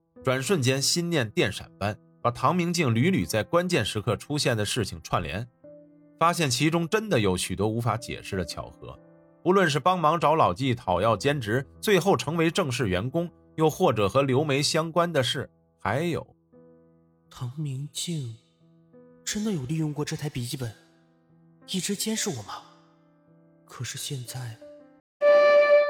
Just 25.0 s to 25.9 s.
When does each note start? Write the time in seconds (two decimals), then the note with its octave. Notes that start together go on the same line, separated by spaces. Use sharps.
25.24 D5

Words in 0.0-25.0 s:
转瞬间心念电闪般把唐明镜屡屡在关键时刻出现的事情串联，发现其中真的有许多无法解释的巧合。不论是帮忙找老纪讨要兼职，最后成为正式员工，又或者和刘梅相关的事，还有唐明镜真的有利用过这台笔记本，一直监视我吗？可是现在，